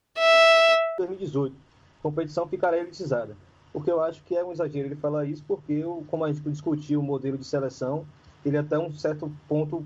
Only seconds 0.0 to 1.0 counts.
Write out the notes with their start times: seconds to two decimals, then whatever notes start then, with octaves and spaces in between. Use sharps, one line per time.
0.19 E5